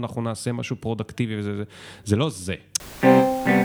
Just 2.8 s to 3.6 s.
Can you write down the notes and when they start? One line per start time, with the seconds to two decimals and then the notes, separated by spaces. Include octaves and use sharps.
3.03 C3 G3 B3 C4
3.46 C3 G3 B3